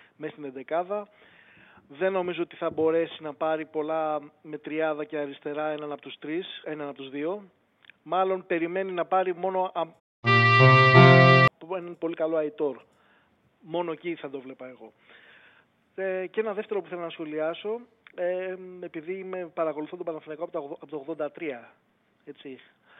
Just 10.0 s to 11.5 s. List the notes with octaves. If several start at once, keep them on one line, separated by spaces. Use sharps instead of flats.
A#2 G4
C3
C3 F3